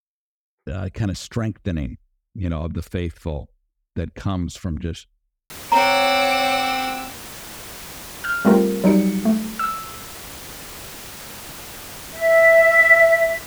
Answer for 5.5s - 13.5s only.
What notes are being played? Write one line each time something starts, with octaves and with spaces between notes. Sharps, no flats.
C4 C#5 F#5 A#5 D6 E6
F6 G6
G3 A3 C4 F4 A#4
F#3 G3 D#4 C#7
A3
E6
E5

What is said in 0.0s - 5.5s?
uh, kind of strengthening, you know, of the faithful that comes from just,